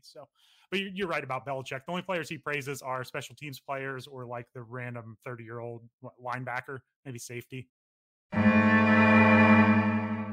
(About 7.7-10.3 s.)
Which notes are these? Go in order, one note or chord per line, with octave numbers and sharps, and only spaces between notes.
G#2 A3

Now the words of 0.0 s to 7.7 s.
So, but you're right about Belichick. The only players he praises are special teams players or like the random 30 year old linebacker, maybe safety.